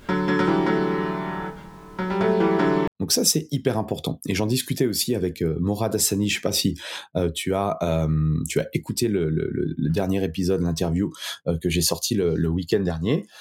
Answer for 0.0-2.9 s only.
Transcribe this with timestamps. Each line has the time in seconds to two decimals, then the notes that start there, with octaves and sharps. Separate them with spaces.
0.09 D3 F#3
0.28 D3 F#3
0.39 F#3
0.47 E3 G3
0.66 F#3 A3
1.99 F#3
2.10 G3
2.21 F#3 A3
2.40 E3 G3
2.59 D3 F#3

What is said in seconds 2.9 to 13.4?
Donc ça c'est hyper important. Et j'en discutais aussi avec euh, Morad Hassani. Je sais pas si euh, tu as euh, tu as écouté le, le, le dernier épisode, l'interview que j'ai sorti le, le week-end dernier,